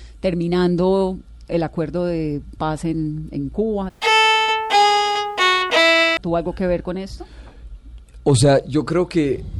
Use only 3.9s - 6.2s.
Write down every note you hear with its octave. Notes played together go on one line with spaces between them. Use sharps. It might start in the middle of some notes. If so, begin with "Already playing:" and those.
A4
G#4
F#4
E4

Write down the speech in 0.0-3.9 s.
terminando el acuerdo de paz en, en Cuba.